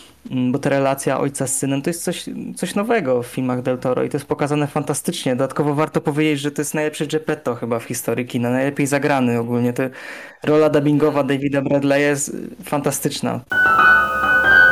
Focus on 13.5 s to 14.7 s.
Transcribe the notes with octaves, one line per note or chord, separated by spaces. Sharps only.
F#6
E6
D#6 F#6
D#6 F#6
G6
F#6